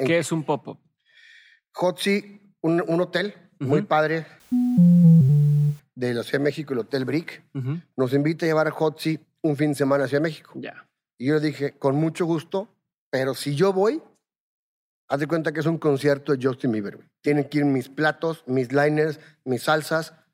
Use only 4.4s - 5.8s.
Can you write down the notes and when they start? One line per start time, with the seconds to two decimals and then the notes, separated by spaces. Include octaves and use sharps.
4.52 B3
4.77 F3
5.04 E3
5.21 C3
5.29 D3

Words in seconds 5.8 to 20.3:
de la Ciudad de México, el Hotel Brick, nos invita a llevar a Hotzi un fin de semana hacia México. Ya. Y yo le dije, con mucho gusto, pero si yo voy, Haz de cuenta que es un concierto de Justin Bieber. güey. Tienen que ir mis platos, mis liners, mis salsas,